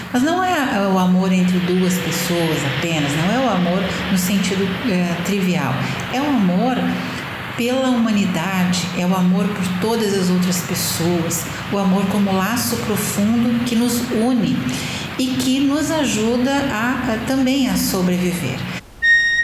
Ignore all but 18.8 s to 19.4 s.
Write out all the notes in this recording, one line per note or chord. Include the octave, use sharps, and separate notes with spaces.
A#6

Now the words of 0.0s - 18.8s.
mas não é o amor entre duas pessoas apenas, não é o amor no sentido uh, trivial. É o amor pela humanidade, é o amor por todas as outras pessoas, o amor como laço profundo que nos une e que nos ajuda a, a também a sobreviver.